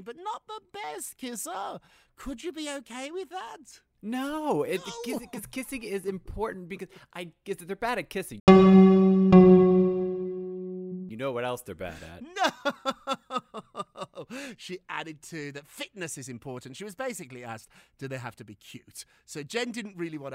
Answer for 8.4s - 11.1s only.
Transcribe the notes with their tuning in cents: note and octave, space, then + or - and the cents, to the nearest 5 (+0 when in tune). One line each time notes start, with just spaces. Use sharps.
F#3 +45
F#3 -10